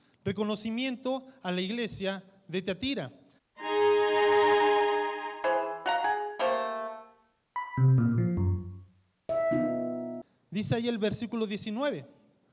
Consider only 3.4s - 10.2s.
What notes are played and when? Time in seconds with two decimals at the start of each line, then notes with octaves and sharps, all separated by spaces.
3.60 D#4 G#4 G#5 A#5 C6
5.44 E3 G#4 C5
5.86 F#4 F5 A#5
6.04 G#4
6.39 A3 A#3 G4 C5
7.56 B5
7.77 C3
7.98 A#2
8.18 F3
8.37 F#2
9.29 E5
9.51 B3 D#4 F4